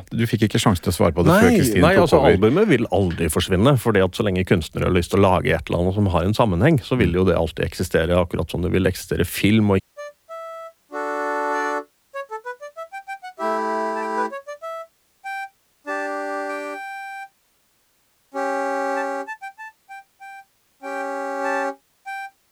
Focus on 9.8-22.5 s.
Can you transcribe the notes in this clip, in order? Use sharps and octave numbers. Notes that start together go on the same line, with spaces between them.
D5
E5
D4 F#4 A4
D5
C#5
A4
B4
D5
E5
G5
G5
F#5
A3 E4 G4 E5
A5
G5
B4
C#5
D5
E5
G5
D4 G4 A5
G5
C#4 G4
A5
A5
G5
A5
G5
G5
C#4 G4 G5
A5
G5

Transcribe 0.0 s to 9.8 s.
Du fikk ikke sjansen til å svare på det før Nei, Kristine nei tok altså over. albumet vil aldri forsvinne. fordi at så lenge kunstnere har lyst til å lage et eller annet som har en sammenheng, så vil jo det alltid eksistere, akkurat som det vil eksistere film, og